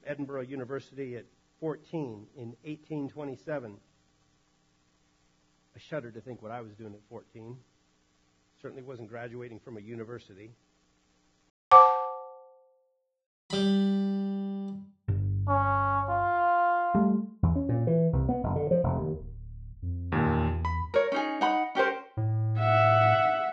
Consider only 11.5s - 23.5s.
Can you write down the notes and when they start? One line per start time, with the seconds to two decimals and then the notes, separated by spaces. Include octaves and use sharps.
11.72 C5 F#5 A5 D6
13.50 G3 B5
15.08 G1
15.48 C#4
16.10 F4
16.95 G3 A3
17.43 E2
17.56 C#4
17.69 A#2
17.87 E3
18.13 C2
18.29 B3
18.43 F#1
18.56 D3
18.71 F3
18.83 F1
18.97 D#2
19.19 D1
19.82 F2
20.12 D#2 A#2
20.27 E2
20.65 B5
20.94 A#4 C#5
21.12 C#4 D#4 G#4
21.41 D#4 F#5 B5
21.75 C#4 G4 A#4 C5
22.17 A2
22.59 E5 F#5